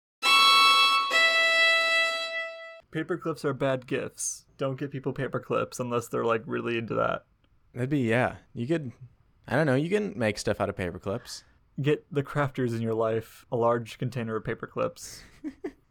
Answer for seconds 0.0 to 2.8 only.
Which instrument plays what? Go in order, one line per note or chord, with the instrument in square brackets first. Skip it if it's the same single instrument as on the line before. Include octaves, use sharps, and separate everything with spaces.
[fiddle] C#6 E6
E5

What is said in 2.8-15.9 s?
paper clips are bad gifts. Don't get people paper clips unless they're like really into that. That'd be yeah. You could I don't know, you can make stuff out of paper clips. Get the crafters in your life a large container of paper clips.